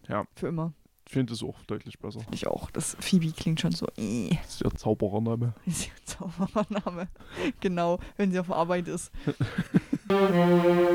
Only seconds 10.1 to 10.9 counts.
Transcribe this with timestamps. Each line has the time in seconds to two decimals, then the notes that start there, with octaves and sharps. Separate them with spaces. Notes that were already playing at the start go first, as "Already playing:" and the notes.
Already playing: G3
10.33 F3